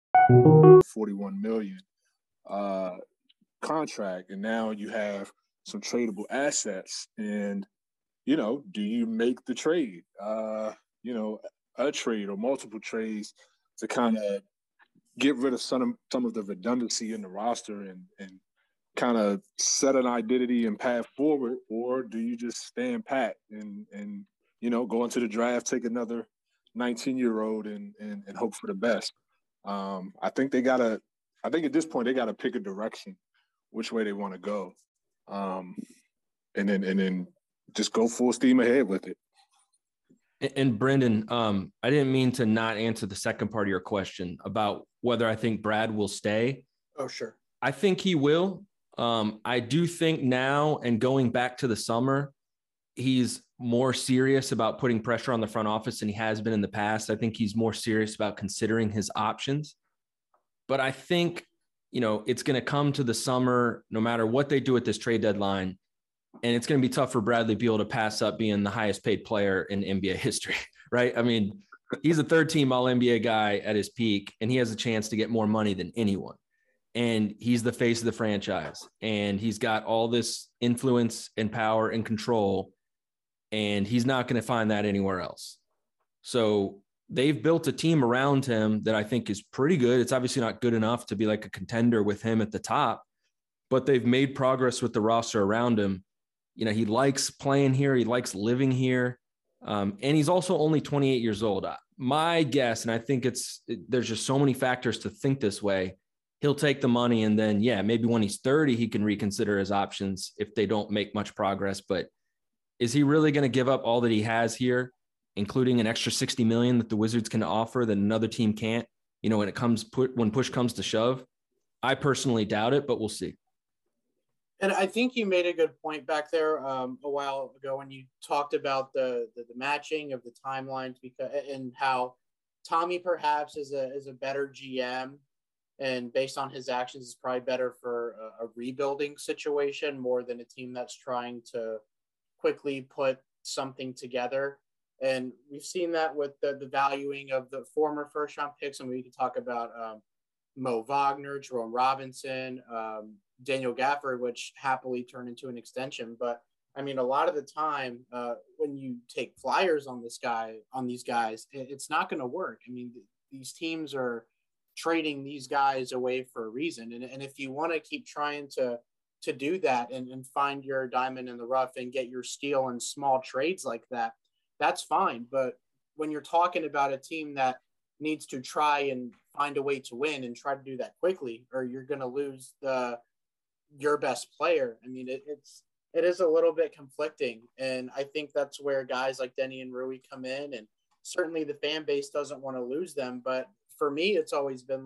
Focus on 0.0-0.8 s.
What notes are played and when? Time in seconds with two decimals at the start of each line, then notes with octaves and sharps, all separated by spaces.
0.15 F#5
0.29 B2
0.45 D#3
0.63 F#4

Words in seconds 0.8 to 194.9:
41 million uh, contract, and now you have some tradable assets. And you know, do you make the trade? Uh, you know, a trade or multiple trades to kind of get rid of some of, some of the redundancy in the roster and and kind of set an identity and path forward, or do you just stand pat and and you know, go into the draft, take another 19 year old and, and, and hope for the best. Um, I think they gotta, I think at this point they gotta pick a direction, which way they want to go. Um, and then, and then just go full steam ahead with it. And Brendan, um, I didn't mean to not answer the second part of your question about whether I think Brad will stay. Oh, sure. I think he will. Um, I do think now and going back to the summer, he's more serious about putting pressure on the front office than he has been in the past. I think he's more serious about considering his options. But I think, you know, it's going to come to the summer, no matter what they do at this trade deadline. And it's going to be tough for Bradley Beal to pass up being the highest paid player in NBA history, right? I mean, he's a third team All NBA guy at his peak, and he has a chance to get more money than anyone. And he's the face of the franchise, and he's got all this influence and power and control and he's not going to find that anywhere else. So they've built a team around him that I think is pretty good. It's obviously not good enough to be like a contender with him at the top, but they've made progress with the roster around him. You know, he likes playing here, he likes living here. Um, and he's also only 28 years old. My guess, and I think it's it, there's just so many factors to think this way. He'll take the money, and then yeah, maybe when he's 30, he can reconsider his options if they don't make much progress. But is he really going to give up all that he has here, including an extra 60 million that the Wizards can offer that another team can't? You know, when it comes put when push comes to shove, I personally doubt it, but we'll see. And I think you made a good point back there um, a while ago when you talked about the, the, the matching of the timelines because and how Tommy perhaps is a is a better GM and based on his actions is probably better for a, a rebuilding situation more than a team that's trying to quickly put something together. And we've seen that with the, the valuing of the former first round picks. And we can talk about um, Mo Wagner, Jerome Robinson, um, Daniel Gafford, which happily turned into an extension. But I mean, a lot of the time uh, when you take flyers on this guy, on these guys, it, it's not going to work. I mean, th- these teams are trading these guys away for a reason. And, and if you want to keep trying to to do that and, and find your diamond in the rough and get your steel in small trades like that, that's fine. But when you're talking about a team that needs to try and find a way to win and try to do that quickly, or you're going to lose the your best player. I mean, it, it's it is a little bit conflicting, and I think that's where guys like Deni and Rui come in, and certainly the fan base doesn't want to lose them, but for me, it's always been